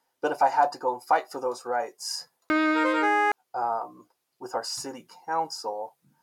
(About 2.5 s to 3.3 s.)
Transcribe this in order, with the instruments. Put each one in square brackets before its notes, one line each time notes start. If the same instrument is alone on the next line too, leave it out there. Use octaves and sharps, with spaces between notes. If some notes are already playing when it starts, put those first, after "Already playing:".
Already playing: [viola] D#4
[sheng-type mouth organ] A#4
C5
A#4
G#4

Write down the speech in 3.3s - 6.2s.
um, with our city council,